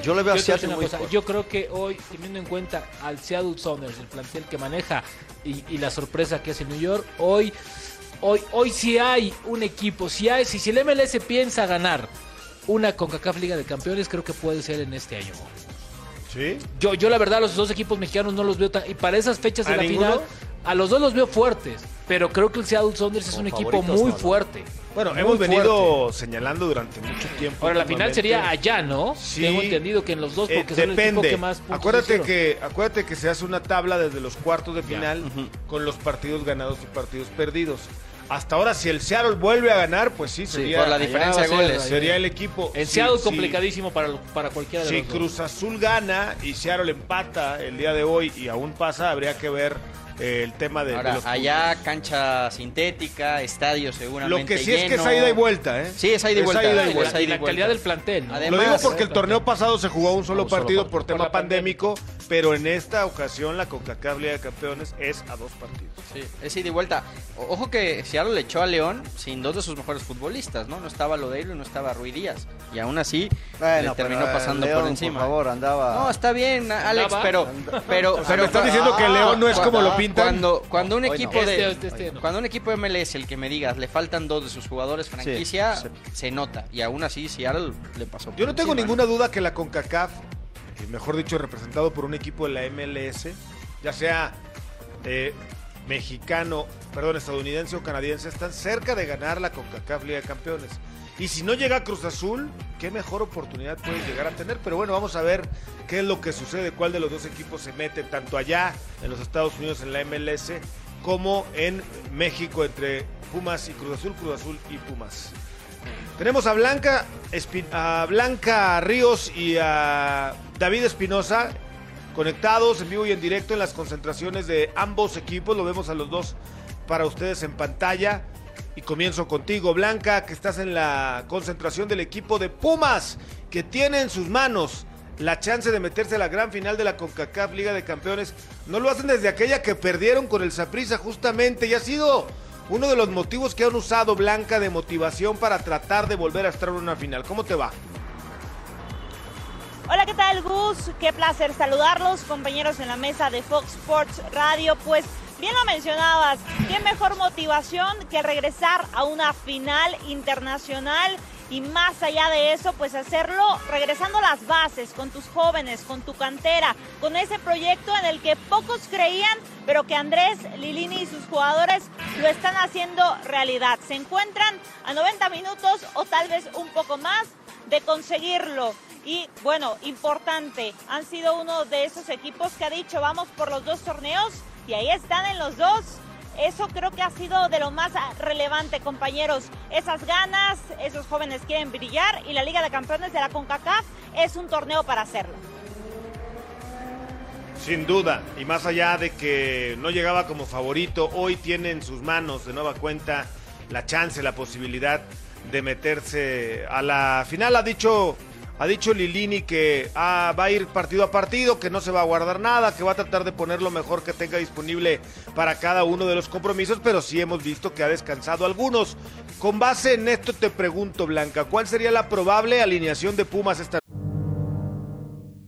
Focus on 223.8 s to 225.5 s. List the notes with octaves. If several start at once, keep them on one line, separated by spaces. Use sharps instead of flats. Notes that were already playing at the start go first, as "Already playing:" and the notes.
A1 G2 D3 D#3